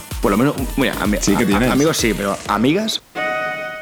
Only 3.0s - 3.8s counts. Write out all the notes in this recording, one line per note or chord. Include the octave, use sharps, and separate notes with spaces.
D#5 F#5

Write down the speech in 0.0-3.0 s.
Por lo menos, mira, ami- Sí que a- tienes. amigos sí, pero amigas.